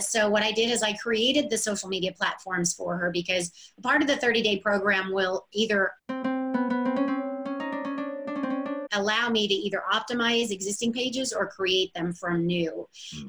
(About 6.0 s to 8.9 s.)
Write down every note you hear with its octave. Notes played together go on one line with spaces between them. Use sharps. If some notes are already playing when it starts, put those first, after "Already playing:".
C4
C4
B3
B3
C4
C#4
C4
C#4
D#4
D4
C#4
D4
D4
C#4
C4
C#4
D4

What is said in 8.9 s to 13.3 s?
allow me to either optimize existing pages or create them from new. Mm.